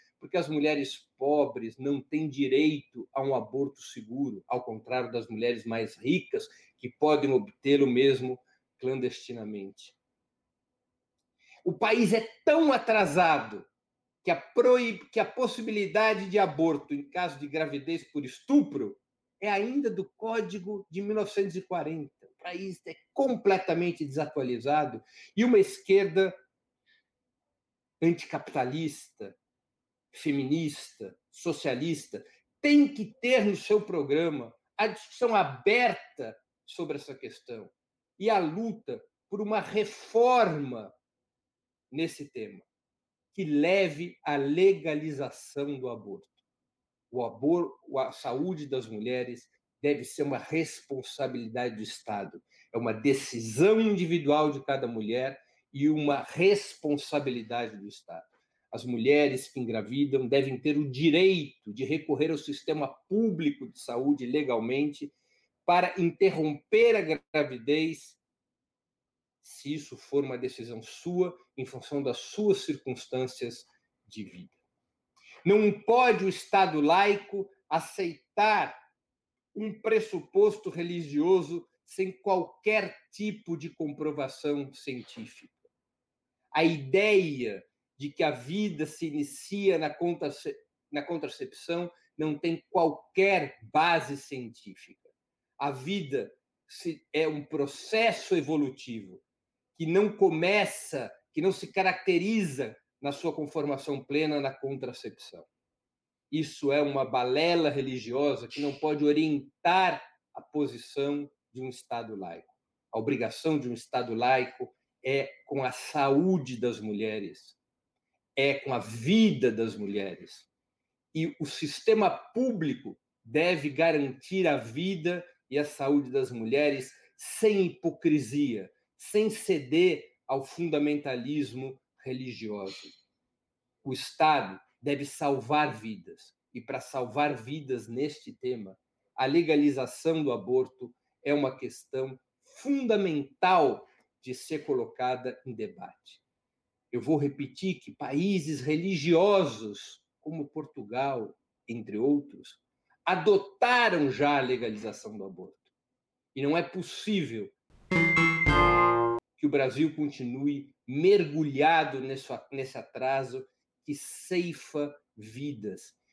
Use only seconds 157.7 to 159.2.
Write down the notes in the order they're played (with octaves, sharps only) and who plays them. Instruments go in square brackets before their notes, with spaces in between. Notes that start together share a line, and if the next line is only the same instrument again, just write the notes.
[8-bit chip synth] E3 F#3 [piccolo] C7
[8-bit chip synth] E3 C#6 E6
[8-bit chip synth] G1 D3 G6 [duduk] A#2 [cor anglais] F3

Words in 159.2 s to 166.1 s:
que o Brasil continue mergulhado nesse, nesse atraso que ceifa vidas,